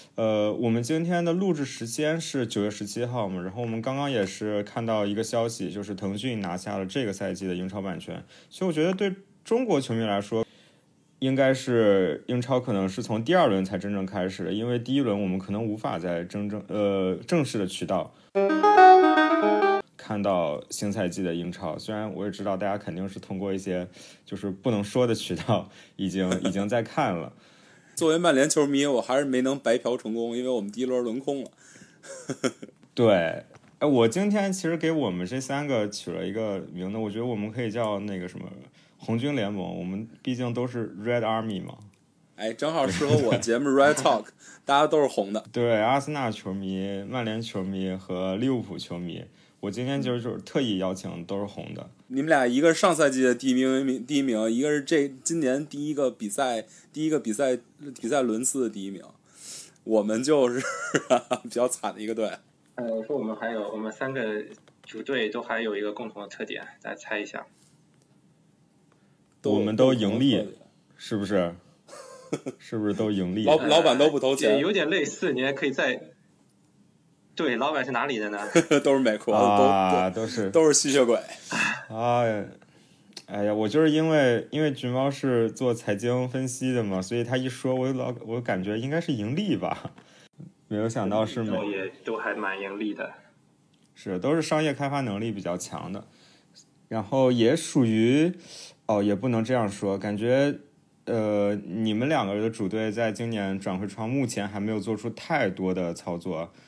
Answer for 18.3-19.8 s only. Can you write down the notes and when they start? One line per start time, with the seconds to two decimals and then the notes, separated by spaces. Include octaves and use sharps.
18.36 G3
18.49 D#4
18.63 G#4
18.77 F#4
19.03 D#4
19.17 D#4
19.30 E4
19.42 G#3
19.62 G4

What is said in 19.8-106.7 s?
看到新赛季的英超，虽然我也知道大家肯定是通过一些就是不能说的渠道已经已经在看了。作为曼联球迷，我还是没能白嫖成功，因为我们第一轮轮空了。对，哎，我今天其实给我们这三个取了一个名字，我觉得我们可以叫那个什么 红军联盟，我们毕竟都是 Red Army 嘛。哎，正好适合我节目 Red Talk，大家都是红的。对，阿森纳球迷、曼联球迷和利物浦球迷。我今天就是就是特意邀请都是红的。你们俩一个是上赛季的第一名，第一名；一个是这今年第一个比赛第一个比赛比赛轮次的第一名。我们就是比较惨的一个队。呃，我说我们还有我们三个主队都还有一个共同的特点，大家猜一下。我们都盈利，是不是？是不是都盈利？老老板都不投钱，有点类似。你还可以再。对，老板是哪里的呢？都是美国，啊，都是都是吸血鬼。哎，哎呀，我就是因为因为橘猫是做财经分析的嘛，所以他一说，我老我感觉应该是盈利吧，没有想到是美，也都还蛮盈利的，是都是商业开发能力比较强的，然后也属于哦，也不能这样说，感觉呃，你们两个人的主队在今年转会窗目前还没有做出太多的操作。